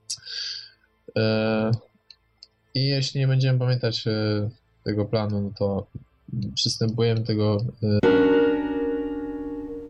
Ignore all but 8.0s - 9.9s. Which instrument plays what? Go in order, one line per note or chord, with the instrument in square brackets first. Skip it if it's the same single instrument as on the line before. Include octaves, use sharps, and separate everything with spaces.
[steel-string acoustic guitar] C#4 D4 F#4 A#4